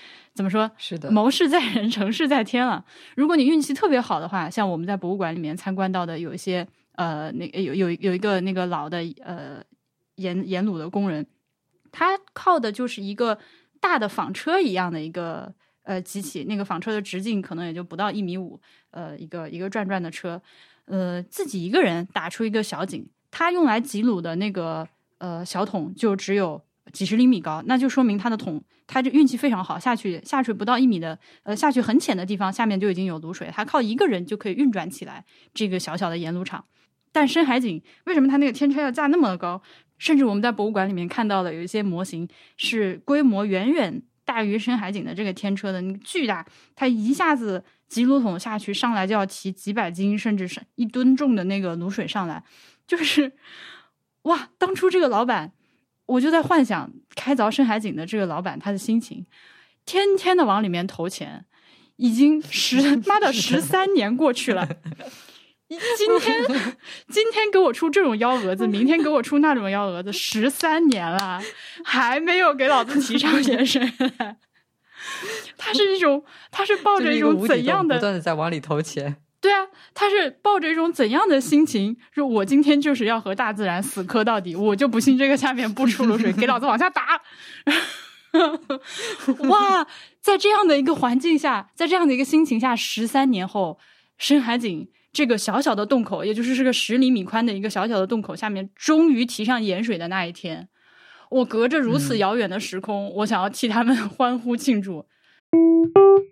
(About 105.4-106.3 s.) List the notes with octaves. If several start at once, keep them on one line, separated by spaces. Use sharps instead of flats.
E4
G4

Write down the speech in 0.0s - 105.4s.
怎么说？是的，谋事在人，成事在天了。如果你运气特别好的话，像我们在博物馆里面参观到的，有一些呃，那有有有一个那个老的呃盐盐卤的工人，他靠的就是一个大的纺车一样的一个。呃，机器那个纺车的直径可能也就不到一米五，呃，一个一个转转的车，呃，自己一个人打出一个小井，他用来挤卤的那个呃小桶就只有几十厘米高，那就说明他的桶，他就运气非常好，下去下去不到一米的，呃，下去很浅的地方，下面就已经有卤水，他靠一个人就可以运转起来这个小小的盐卤厂。但深海井为什么它那个天车要架那么高？甚至我们在博物馆里面看到的有一些模型是规模远远大于深海井的这个天车的，那个巨大，它一下子几炉桶下去，上来就要提几百斤甚至是一吨重的那个卤水上来，就是哇！当初这个老板，我就在幻想开凿深海井的这个老板他的心情，天天的往里面投钱，已经十 妈的 十三年过去了。今天今天给我出这种幺蛾子，明天给我出那种幺蛾子，十三年了，还没有给老子提上眼神来。他是一种，他是抱着一种 怎样的不断的在往里投钱？对啊，他是抱着一种怎样的心情？说我今天就是要和大自然死磕到底，我就不信这个下面不出卤水，给老子往下打！哇，在这样的一个环境下，在这样的一个心情下，十三年后，深海井。这个小小的洞口，也就是这个十厘米宽的一个小小的洞口下面，终于提上盐水的那一天，我隔着如此遥远的时空，我想要替他们欢呼庆祝，